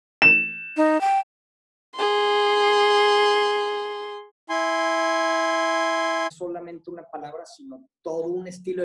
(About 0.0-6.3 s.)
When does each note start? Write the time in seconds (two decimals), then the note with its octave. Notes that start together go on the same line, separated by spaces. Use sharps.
0.22 E7
0.77 D#4
1.01 G5
1.96 G#4 C6
4.49 E4 G#5 C6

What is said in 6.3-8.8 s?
solamente una palabra, sino todo un estilo